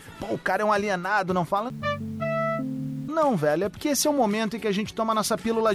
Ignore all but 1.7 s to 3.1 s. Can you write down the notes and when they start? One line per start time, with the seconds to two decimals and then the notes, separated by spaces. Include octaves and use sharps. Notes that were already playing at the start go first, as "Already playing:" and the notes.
Already playing: D3 A3
1.81 G2 D5
2.00 A3
2.20 D3 E5
2.39 A3
2.59 C4
2.79 D3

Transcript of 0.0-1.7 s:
Pô, o cara é um alienado, não fala.